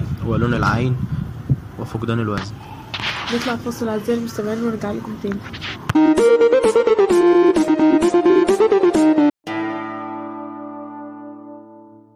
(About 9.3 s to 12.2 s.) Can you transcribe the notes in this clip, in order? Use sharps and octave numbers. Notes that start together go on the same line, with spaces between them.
A2 D4